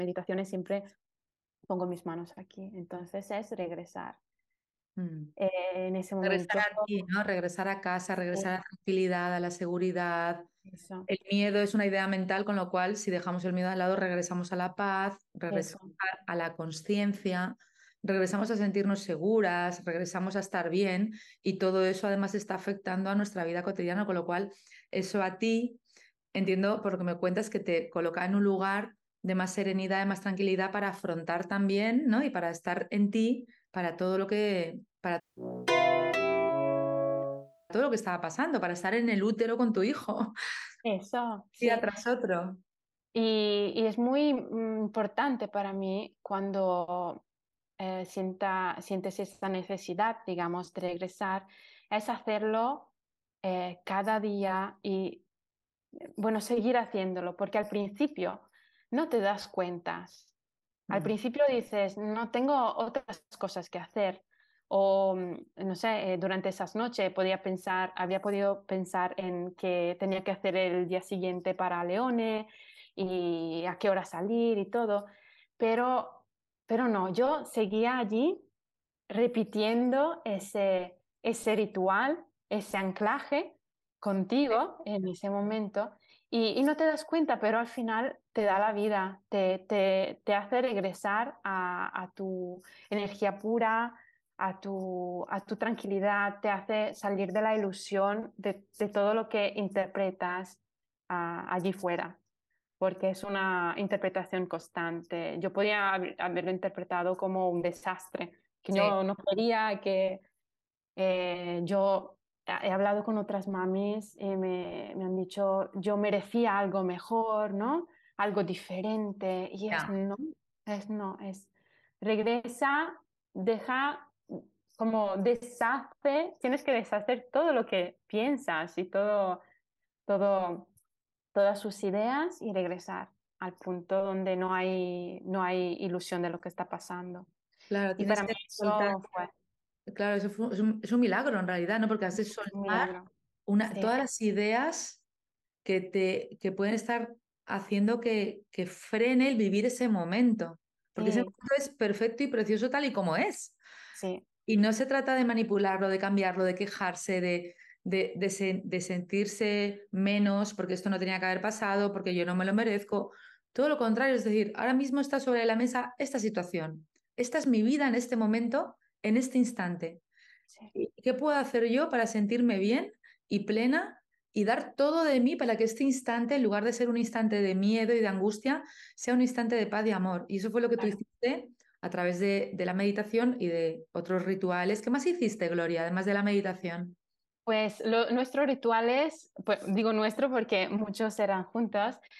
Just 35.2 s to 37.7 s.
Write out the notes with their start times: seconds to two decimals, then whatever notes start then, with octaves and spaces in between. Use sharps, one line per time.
35.37 B1
35.68 C3 D#3 F4 B4 E5
36.14 F#2 C3 E4 G4
36.51 C#3 C#5